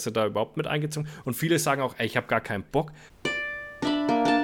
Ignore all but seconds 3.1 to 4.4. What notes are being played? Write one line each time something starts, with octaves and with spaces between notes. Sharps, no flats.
D5
D4 E5 B5
A#3
D4 A5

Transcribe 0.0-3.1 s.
sie da überhaupt mit eingezogen Und viele sagen auch, ey, ich habe gar keinen Bock,